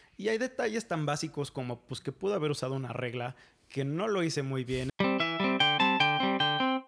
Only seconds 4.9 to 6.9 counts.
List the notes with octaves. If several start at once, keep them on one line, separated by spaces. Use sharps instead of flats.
G3 C4
E3 E5
G3 C4
D3 G5
G3 C4 A5
D3 G5
G3 C4
D3 G5
C4